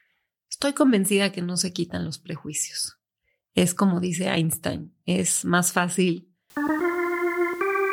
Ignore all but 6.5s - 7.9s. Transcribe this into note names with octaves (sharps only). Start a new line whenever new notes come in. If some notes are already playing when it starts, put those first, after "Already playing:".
D4
D#4
F4
G4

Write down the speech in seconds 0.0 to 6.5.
Estoy convencida que no se quitan los prejuicios. Es como dice Einstein, es más fácil